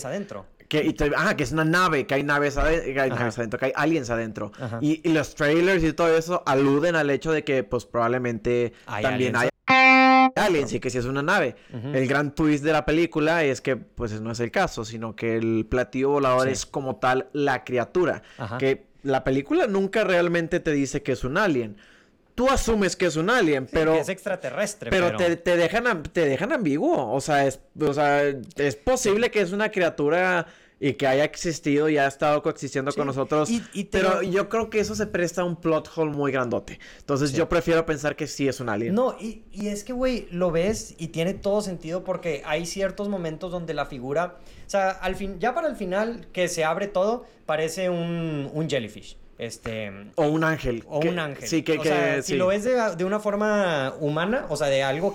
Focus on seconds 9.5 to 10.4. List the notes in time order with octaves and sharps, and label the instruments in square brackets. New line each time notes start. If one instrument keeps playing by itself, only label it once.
[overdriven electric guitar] C4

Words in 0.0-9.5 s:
adentro Que, y ah, que es una nave, que hay naves, adentro, que hay aliens adentro. Y, los trailers y todo eso aluden al hecho de que, pues, probablemente también hay